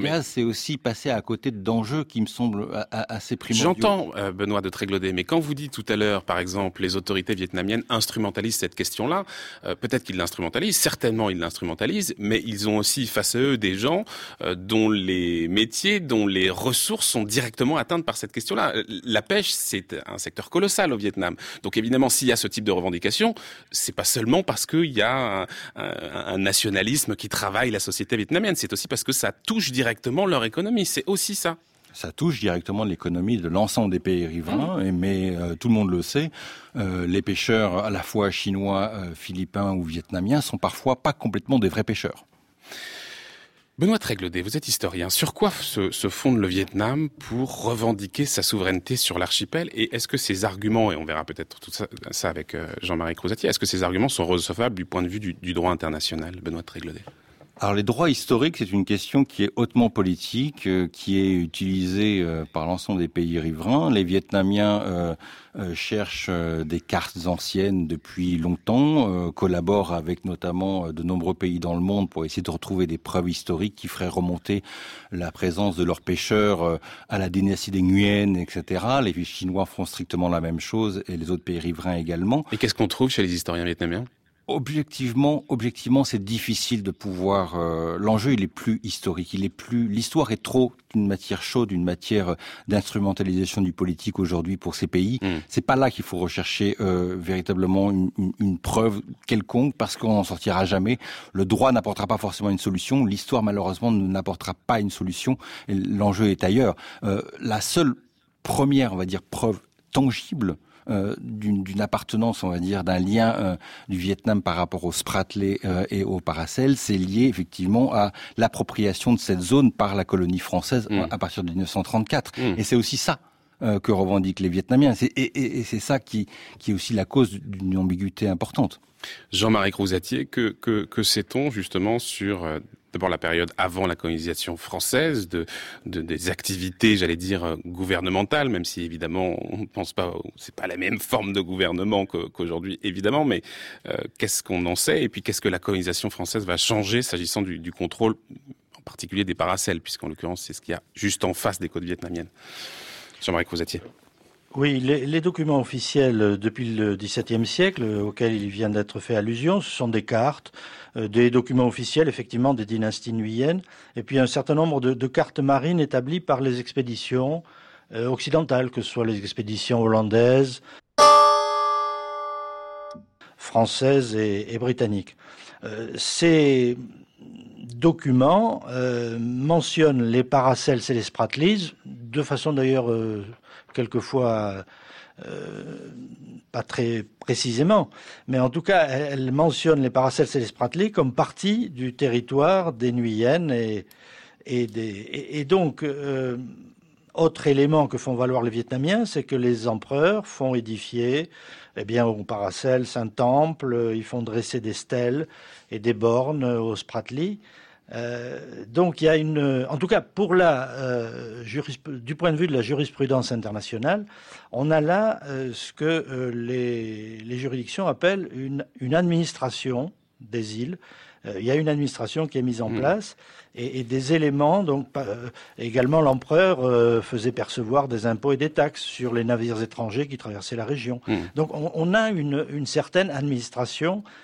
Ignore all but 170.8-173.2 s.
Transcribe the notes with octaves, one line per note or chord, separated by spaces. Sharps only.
D4 G#4 D5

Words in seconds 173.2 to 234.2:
françaises et, britanniques. ces documents mentionnent les paracels et les spratlys, de façon d'ailleurs quelquefois euh, pas très précisément, mais en tout cas, elle, mentionne les Paracels et les Spratly comme partie du territoire des Nuyennes et, et, des, et, donc, euh, autre élément que font valoir les Vietnamiens, c'est que les empereurs font édifier, eh bien, au Paracel, Saint-Temple, ils font dresser des stèles et des bornes aux Spratly. Euh, donc il y a une, en tout cas pour la euh, du point de vue de la jurisprudence internationale, on a là euh, ce que les, les, juridictions appellent une, une administration des îles. Il y a une administration qui est mise en mmh. place et, et, des éléments. Donc également l'empereur faisait percevoir des impôts et des taxes sur les navires étrangers qui traversaient la région. Mmh. Donc on, on, a une, une certaine administration